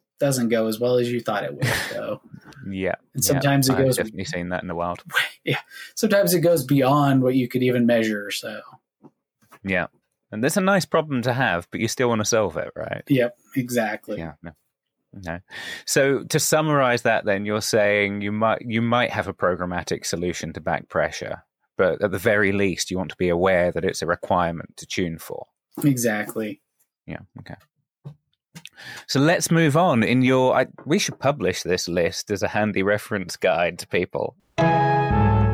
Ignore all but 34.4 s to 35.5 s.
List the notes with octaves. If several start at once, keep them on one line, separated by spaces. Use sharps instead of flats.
C#3 E3 E4 G#4 D#5 G#5
C2 G#2 F#3 A4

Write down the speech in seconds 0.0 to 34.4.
doesn't go as well as you thought it would go. yeah. And sometimes yeah, it goes. I've definitely seen that in the wild. Yeah. Sometimes it goes beyond what you could even measure. So. Yeah. And that's a nice problem to have, but you still want to solve it, right? Yep. Exactly. Yeah. No. No. So to summarize that then you're saying you might you might have a programmatic solution to back pressure, but at the very least you want to be aware that it's a requirement to tune for. Exactly. Yeah, okay. So let's move on. In your, I, we should publish this list as a handy reference guide to people.